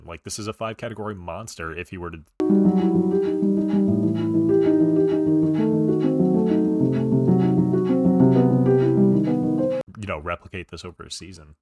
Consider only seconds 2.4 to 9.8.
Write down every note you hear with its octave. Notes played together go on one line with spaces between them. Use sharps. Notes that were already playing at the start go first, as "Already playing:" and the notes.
Already playing: D#4 F#4
G3
F#3
E4
F#3
G4
D#4
G3
D#4
G3
A2
E3
E4
E3
G4
D#4
E3
G4
D#4
D#3
D#3
A3
D#3
F#4
C4
F#3
A3
D#4
A3
C3
A3
C3
F#3
D#4
F#3
F#4
C4
F#3
C3
B3
C3
G4
E4
G3
D#3
B3
D#3
C5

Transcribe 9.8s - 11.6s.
you know replicate this over a season.